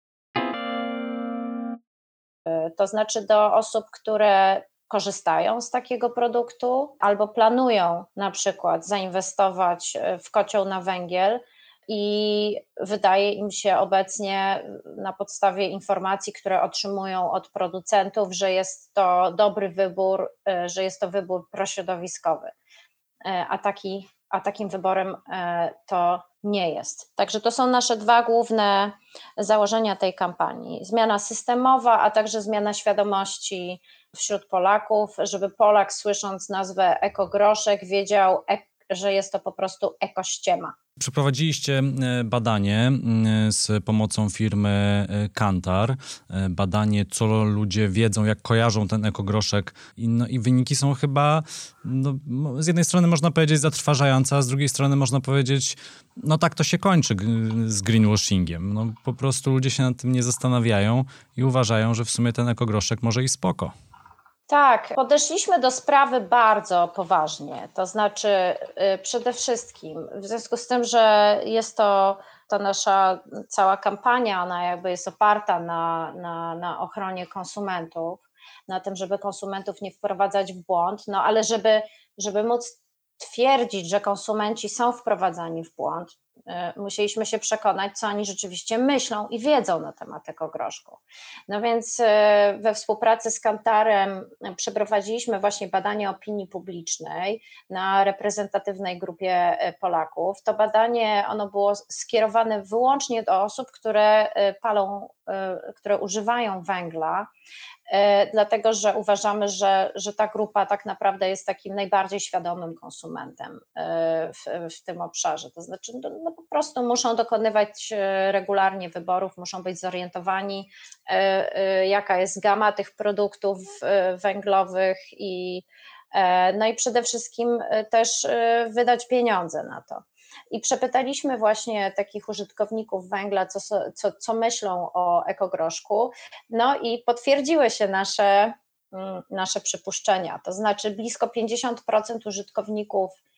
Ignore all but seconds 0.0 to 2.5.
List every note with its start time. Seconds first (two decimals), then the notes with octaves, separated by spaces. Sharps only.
0.36 B3 C4 E4 F4 G#4
0.53 A#3 C4 D5 F5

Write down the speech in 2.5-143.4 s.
y, to znaczy do osób, które korzystają z takiego produktu albo planują na przykład zainwestować y, w kocioł na węgiel. I wydaje im się obecnie na podstawie informacji, które otrzymują od producentów, że jest to dobry wybór, y, że jest to wybór prośrodowiskowy. A taki a takim wyborem e, to nie jest. Także to są nasze dwa główne założenia tej kampanii: zmiana systemowa, a także zmiana świadomości wśród Polaków, żeby Polak, słysząc nazwę ekogroszek, wiedział, że jest to po prostu ekościema. Przeprowadziliście e, badanie z pomocą firmy e, Kantar. E, badanie, co ludzie wiedzą, jak kojarzą ten ekogroszek. I, no, i wyniki są chyba, no, z jednej strony można powiedzieć zatrważające, a z drugiej strony można powiedzieć, no tak to się kończy z greenwashingiem. No, po prostu ludzie się nad tym nie zastanawiają i uważają, że w sumie ten ekogroszek może i spoko. Tak, podeszliśmy do sprawy bardzo poważnie. To znaczy, y, przede wszystkim, w związku z tym, że jest to ta nasza cała kampania, ona jakby jest oparta na, na, na ochronie konsumentów, na tym, żeby konsumentów nie wprowadzać w błąd, no ale żeby, żeby móc twierdzić, że konsumenci są wprowadzani w błąd, musieliśmy się przekonać, co oni rzeczywiście myślą i wiedzą na temat ekogroszku. No więc e, we współpracy z Kantarem przeprowadziliśmy właśnie badanie opinii publicznej na reprezentatywnej grupie e, Polaków. To badanie ono było skierowane wyłącznie do osób, które palą, które używają węgla dlatego że uważamy, że, że ta grupa tak naprawdę jest takim najbardziej świadomym konsumentem e, w, w tym obszarze. To znaczy, no, no, po prostu muszą dokonywać e, regularnie wyborów, muszą być zorientowani, jaka jest gama tych produktów węglowych i no i przede wszystkim też wydać pieniądze na to. I przepytaliśmy właśnie takich użytkowników węgla, co, co, co myślą o ekogroszku, no i potwierdziły się nasze, mm, nasze przypuszczenia. To znaczy, blisko 50% użytkowników